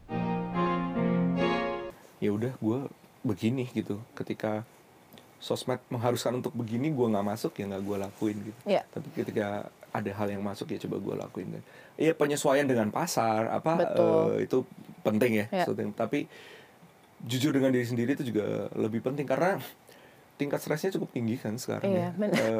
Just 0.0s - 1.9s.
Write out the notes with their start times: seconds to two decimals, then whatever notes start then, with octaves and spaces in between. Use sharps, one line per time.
0.09 A#2 F3 A#3 D#4 G4
0.52 F3 C4 F4 G#4 C#5
0.95 C3 F3 A#3
1.37 A#3 F4 G#4 C#5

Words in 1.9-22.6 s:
ya udah gue begini gitu ketika sosmed mengharuskan untuk begini gue nggak masuk ya nggak gue lakuin gitu Iya. tapi ketika ada hal yang masuk ya coba gue lakuin kan iya penyesuaian dengan pasar apa Betul. eh, itu penting ya Iya. penting. tapi jujur dengan diri sendiri itu juga lebih penting karena tingkat stresnya cukup tinggi kan sekarang Iya, ya.